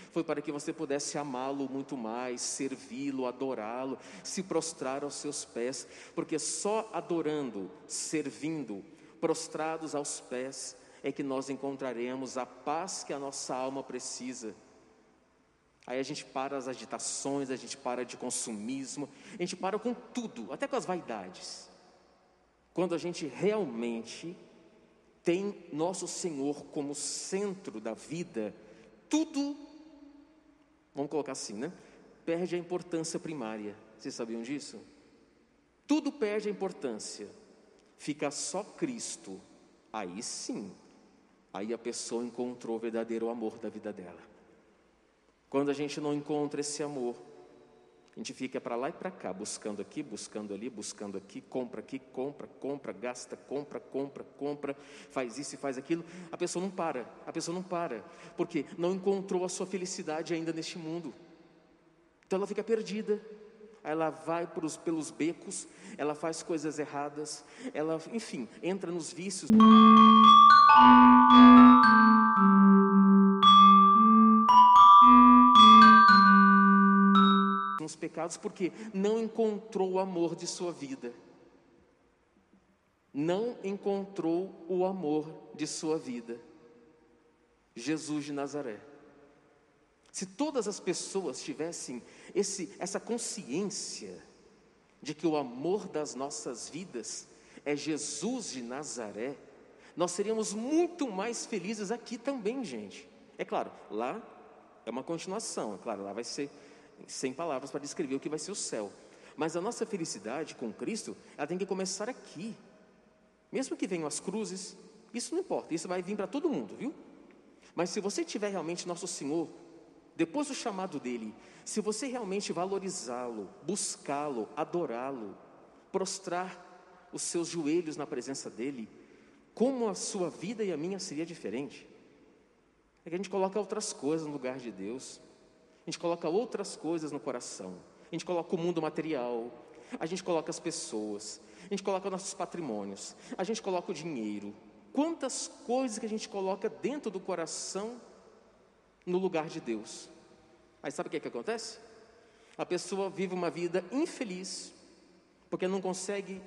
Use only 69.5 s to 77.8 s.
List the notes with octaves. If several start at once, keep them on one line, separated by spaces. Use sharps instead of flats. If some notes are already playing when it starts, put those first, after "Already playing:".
Already playing: A3
C#6
D6
C#6
D6
F#6
A5
B3 B5
B3 D6
E6
A3 G6
G3 E6
G3
G3 D6
A3
B5
D6
B3
A3 D6
G6
G3 F#6
E6